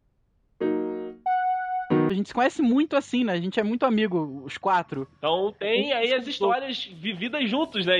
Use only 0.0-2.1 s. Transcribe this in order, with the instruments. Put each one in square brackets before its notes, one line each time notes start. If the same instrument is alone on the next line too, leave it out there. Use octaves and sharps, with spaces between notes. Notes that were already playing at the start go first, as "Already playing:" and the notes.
[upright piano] F#3 A#3 D#4
[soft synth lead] F#5
[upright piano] D#3 F#3 B3 D#4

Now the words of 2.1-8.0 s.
A gente se conhece muito assim, né? A gente é muito amigo, os quatro. então tem aí as histórias vividas juntos, né?